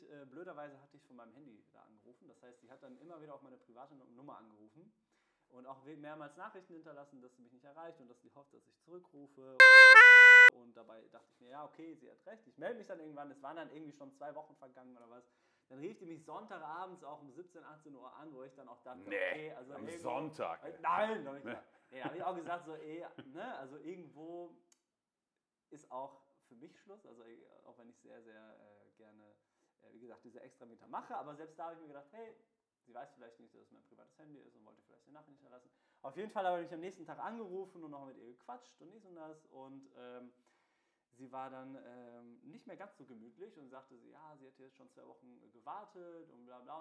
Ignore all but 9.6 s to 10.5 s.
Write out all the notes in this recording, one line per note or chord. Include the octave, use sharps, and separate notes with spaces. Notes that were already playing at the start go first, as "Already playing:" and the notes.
Already playing: C5
A4
B4